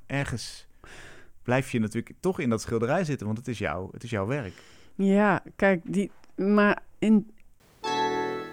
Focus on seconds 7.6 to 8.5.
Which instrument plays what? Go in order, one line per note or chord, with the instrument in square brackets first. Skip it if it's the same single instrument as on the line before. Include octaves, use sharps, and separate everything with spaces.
[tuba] E1 [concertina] F#4 [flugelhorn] A4 [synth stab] A5 G#6 B6